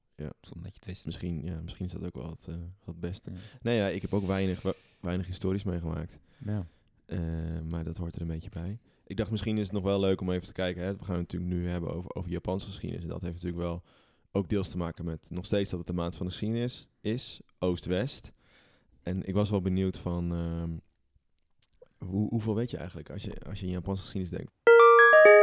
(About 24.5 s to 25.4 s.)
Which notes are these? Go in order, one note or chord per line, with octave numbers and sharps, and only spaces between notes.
A#4
D6
G#6
D#5
G#4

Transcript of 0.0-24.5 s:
Ja. Zonder dat je het wist. Misschien, ja, misschien is dat ook wel het, eh, het beste. Ja. Nee, ja, ik heb ook weinig, weinig historisch meegemaakt. Ja. Eh, maar dat hoort er een beetje bij. Ik dacht, misschien is het nog wel leuk om even te kijken. Hè. We gaan het natuurlijk nu hebben over, over Japanse geschiedenis. En dat heeft natuurlijk wel ook deels te maken met nog steeds dat het de maand van de geschiedenis is. Oost-West. En ik was wel benieuwd van... ehm, hoe, hoeveel weet je eigenlijk als je, als je in Japanse geschiedenis denkt?